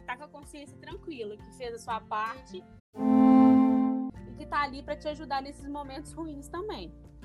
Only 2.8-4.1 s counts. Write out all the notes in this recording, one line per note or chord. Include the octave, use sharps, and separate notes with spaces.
A3 C4